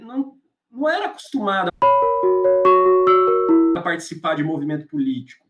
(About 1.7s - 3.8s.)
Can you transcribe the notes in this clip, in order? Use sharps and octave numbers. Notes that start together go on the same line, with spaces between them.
C#5 B5
A#4
F#4
C#5
F#4 C#6
F#4
F#4 E6
A#4
E4